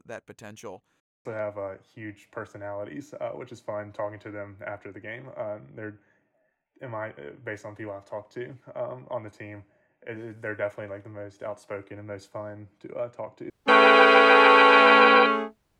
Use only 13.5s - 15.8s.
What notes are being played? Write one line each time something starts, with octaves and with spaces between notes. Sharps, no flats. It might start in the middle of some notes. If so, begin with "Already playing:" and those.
A3 C#4 G#4 B4 G5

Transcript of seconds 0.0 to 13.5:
that potential They have uh, huge personalities, uh, which is fun talking to them after the game. Um, they're, in my, based on people I've talked to um, on the team, they're definitely like the most outspoken and most fun to uh, talk to.